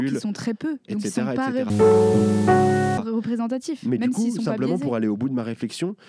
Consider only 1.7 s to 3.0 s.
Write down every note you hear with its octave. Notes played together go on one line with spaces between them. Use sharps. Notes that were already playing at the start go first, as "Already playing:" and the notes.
Already playing: G#2
F#3 A4
G#2
C#3 F#4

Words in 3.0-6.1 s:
ré- représentatifs Mais même du coup, sont simplement pour aller au bout de ma réflexion,